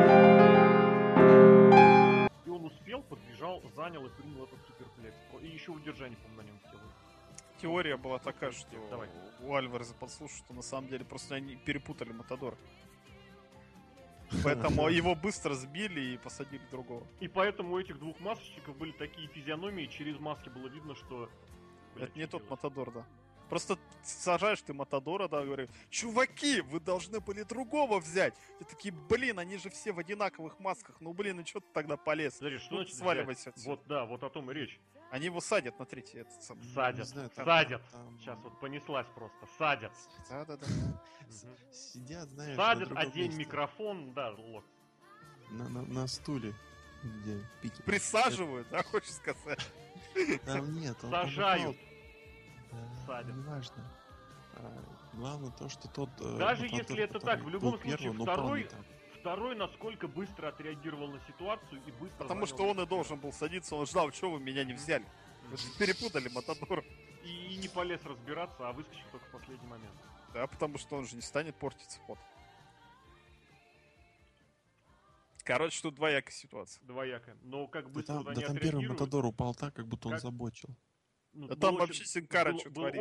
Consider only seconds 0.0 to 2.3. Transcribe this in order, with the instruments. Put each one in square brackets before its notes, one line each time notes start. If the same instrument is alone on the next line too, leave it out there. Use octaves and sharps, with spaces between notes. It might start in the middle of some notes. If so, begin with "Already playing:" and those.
Already playing: [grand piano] C3 F3 G#3 F5
G5
F5
G#4
G5
C3 F3 G#3
G5
G#5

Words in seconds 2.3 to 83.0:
И он успел, подбежал, занял и принял этот суперплекс. И еще удержание, по-моему, на нем сделал. Теория была такая, что Давай. у Альвареса подслушал, что на самом деле просто они перепутали Матадора. Поэтому его быстро сбили и посадили другого. И поэтому у этих двух масочников были такие физиономии, через маски было видно, что... Блядь, Это не тот делать? Матадор, да. Просто сажаешь ты Матадора, да, говорю, чуваки, вы должны были другого взять. И такие, блин, они же все в одинаковых масках. Ну, блин, ну что ты тогда полез? Смотри, что Ну, значит сваливайся взять? отсюда. Вот, да, вот о том и речь. Они его садят на третий этот самый. Садят, знаю, там- садят. там- Сейчас вот понеслась просто, садят. Да-да-да. Сидят, знаешь, Садят, одень месте. микрофон, да, лок. На, на, на стуле, где пики. Присаживают, да, хочешь сказать? Там нет, он, он Сажают. упал. Да, Садят. Неважно. А, главное то, что тот... э, Даже если это так, в любом случае, второй-. Второй, насколько быстро отреагировал на ситуацию и быстро... Потому занял что он и должен был садиться, он ждал, что вы меня не взяли. Вы же перепутали Матадора. И, и не полез разбираться, а выскочил только в последний момент. Да, потому что он же не станет портить спот. Короче, тут двоякая ситуация. Двоякая. Но как Да быстро там, вот да там первый Матадор упал так, как будто он Как? забочил. ну, Да там очень- вообще Синкара было, что было творит.